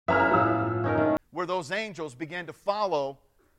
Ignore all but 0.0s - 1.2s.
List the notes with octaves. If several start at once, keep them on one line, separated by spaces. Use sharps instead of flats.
B3 C#4 E4 E5 A#5 F6
A2 F3 F4 F#5 E6
C#4 D#4 A#4
D#3 A3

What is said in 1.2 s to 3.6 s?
where those angels began to follow